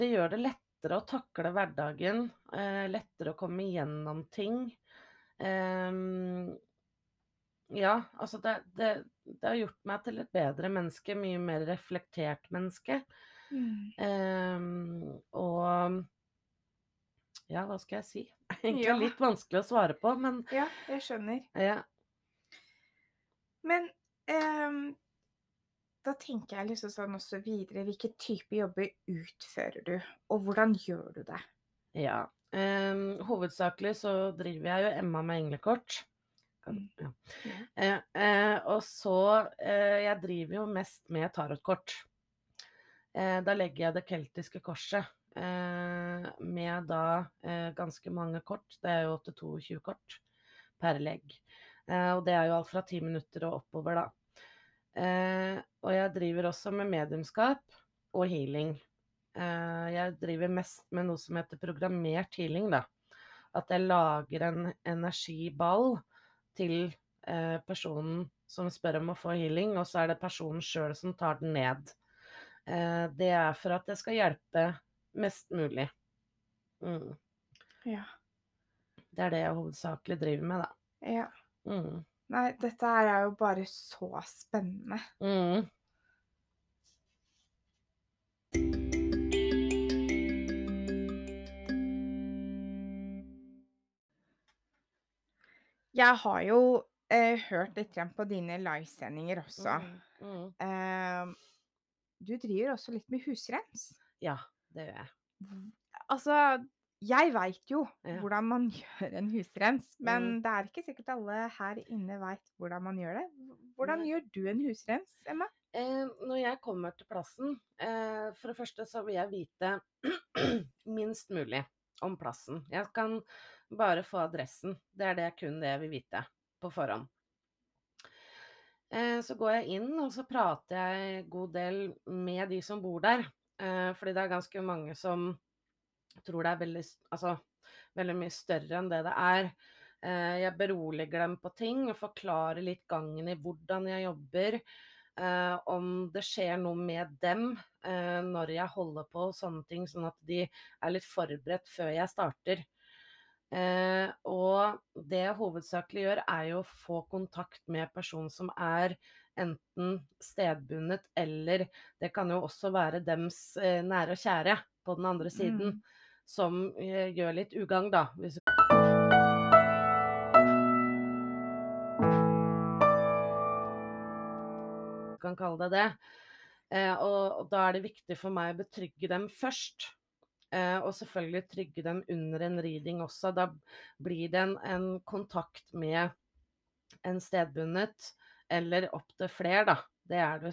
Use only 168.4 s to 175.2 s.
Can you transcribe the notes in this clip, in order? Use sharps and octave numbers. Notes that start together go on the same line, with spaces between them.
F#6
E6
A2 E3 D5 D6
F#5 F#6
E5 E6
B2 E5 E6
A2 E3
D5 D6